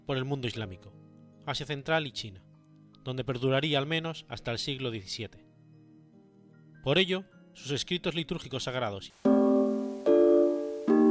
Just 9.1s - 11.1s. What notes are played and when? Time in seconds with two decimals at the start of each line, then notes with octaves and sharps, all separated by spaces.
9.25 A3 C4 G4 D5
10.06 D4 F4 A4 D5
10.88 A#3 D#4 G4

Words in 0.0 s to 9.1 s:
por el mundo islámico, Asia Central y China, donde perduraría al menos hasta el siglo XVII. Por ello, sus escritos litúrgicos sagrados